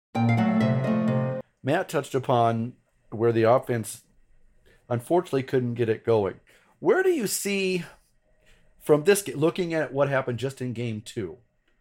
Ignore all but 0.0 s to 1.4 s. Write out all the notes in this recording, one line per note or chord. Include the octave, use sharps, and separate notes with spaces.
A#2 G5
F5
F#3 A3 F#5
C3 E5
F3 A3 D#5
C3